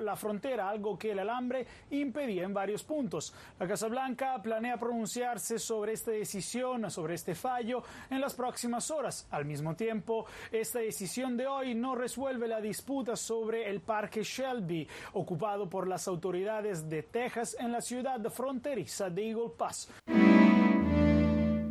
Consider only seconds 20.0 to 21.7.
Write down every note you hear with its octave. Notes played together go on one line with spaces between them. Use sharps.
G3 A3 B3 C#4 D#4 E4
E2 A3 D4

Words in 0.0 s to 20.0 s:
la frontera, algo que el alambre impedía en varios puntos. La Casa Blanca planea pronunciarse sobre esta decisión, sobre este fallo, en las próximas horas. Al mismo tiempo, esta decisión de hoy no resuelve la disputa sobre el Parque Shelby, ocupado por las autoridades de Texas en la ciudad de fronteriza de Eagle Pass.